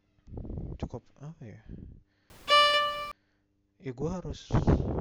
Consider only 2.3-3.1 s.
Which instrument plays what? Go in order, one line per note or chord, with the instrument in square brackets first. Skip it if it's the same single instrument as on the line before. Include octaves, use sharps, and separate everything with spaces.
[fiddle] D5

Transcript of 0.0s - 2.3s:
cukup apa ya?